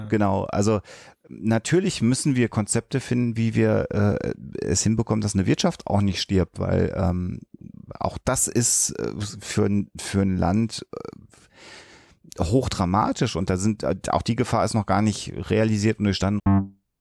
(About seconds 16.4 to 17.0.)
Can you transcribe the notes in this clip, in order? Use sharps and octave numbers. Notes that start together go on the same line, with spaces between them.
G2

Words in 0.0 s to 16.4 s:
Genau. Also natürlich müssen wir Konzepte finden, wie wir äh, es hinbekommen, dass eine Wirtschaft auch nicht stirbt, weil ähm, auch das ist äh, für, für ein Land äh, hochdramatisch und da sind äh, auch die Gefahr ist noch gar nicht realisiert und durchstanden